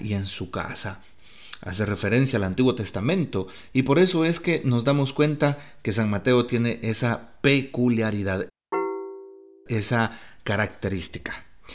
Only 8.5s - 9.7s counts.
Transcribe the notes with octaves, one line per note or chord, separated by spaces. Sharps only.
E4 G4 B4 F#5